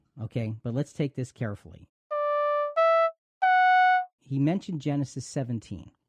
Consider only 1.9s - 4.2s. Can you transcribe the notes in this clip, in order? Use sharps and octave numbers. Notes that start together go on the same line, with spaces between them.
D5
E5
F#5